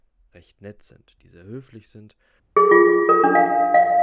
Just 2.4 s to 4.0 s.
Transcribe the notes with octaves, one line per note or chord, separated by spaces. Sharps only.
G#4
F4
A#4
D4
F5
F5